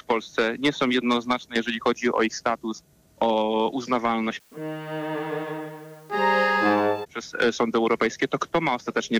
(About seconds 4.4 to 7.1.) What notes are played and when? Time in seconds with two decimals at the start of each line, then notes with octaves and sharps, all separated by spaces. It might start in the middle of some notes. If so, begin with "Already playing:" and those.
4.56 D#3
6.11 G3 G#4 C5 A#5
6.61 G#2 A5